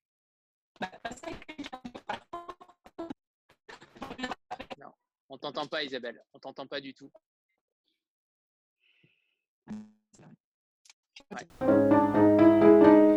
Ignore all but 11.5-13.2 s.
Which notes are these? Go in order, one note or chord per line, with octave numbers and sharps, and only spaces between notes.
C4
G#2 C#4
D4
G#2 D#4
E4
G#3 E4
D4
D#4